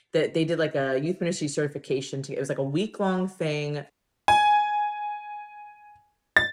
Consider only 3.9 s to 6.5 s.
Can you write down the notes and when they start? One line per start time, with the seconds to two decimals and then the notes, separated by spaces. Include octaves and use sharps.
4.28 G#5
6.37 A6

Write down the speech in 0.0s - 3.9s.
that they did like a youth ministry certification to it was like a week long thing.